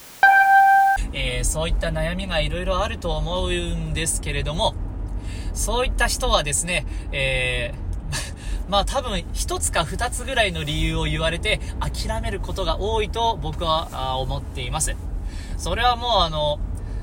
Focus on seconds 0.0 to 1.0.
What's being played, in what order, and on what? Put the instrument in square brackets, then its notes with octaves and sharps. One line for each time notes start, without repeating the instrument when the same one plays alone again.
[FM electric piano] G5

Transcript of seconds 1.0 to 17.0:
えー、そういった悩みがいろいろあると思うんですけれども、そういった人はですね、えー、 まあ多分一つか二つぐらいの理由を言われて諦めることが多いと僕は思っています。それはもうあの、